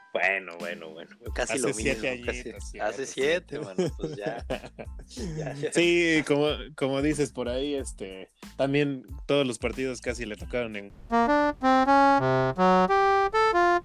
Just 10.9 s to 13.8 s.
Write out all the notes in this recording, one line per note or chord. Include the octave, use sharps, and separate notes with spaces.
A#3
D4
C4
C#4
C3
F#3
G4
A4
F4